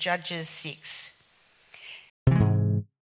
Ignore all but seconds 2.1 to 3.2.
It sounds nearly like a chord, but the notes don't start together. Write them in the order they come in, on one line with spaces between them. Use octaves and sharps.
C3 E3 G#3 G#2